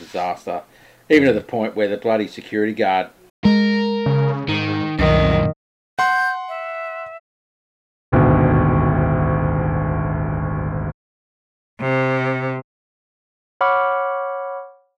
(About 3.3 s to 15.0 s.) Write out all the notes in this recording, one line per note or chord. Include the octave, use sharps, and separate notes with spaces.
G#3 A#4
C#3
G#2 D#3
C2 F#2 A#2 D#3
F#5 C6 G6
E5
D#1 G#1 D2 B2
C3
C#5 F#5 B5 C#6 D6 F6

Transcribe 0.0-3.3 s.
disaster. Even to the point where the bloody security guard,